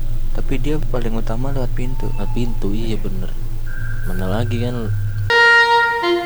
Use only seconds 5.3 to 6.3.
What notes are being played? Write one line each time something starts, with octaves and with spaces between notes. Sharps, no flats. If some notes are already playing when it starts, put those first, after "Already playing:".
Already playing: A#4
F4